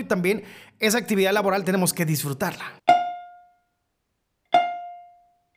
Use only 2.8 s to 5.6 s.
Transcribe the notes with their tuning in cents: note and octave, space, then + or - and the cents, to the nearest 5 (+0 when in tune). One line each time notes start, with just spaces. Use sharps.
F5 +25
F5 +15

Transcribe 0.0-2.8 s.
y también esa actividad laboral tenemos que disfrutarla.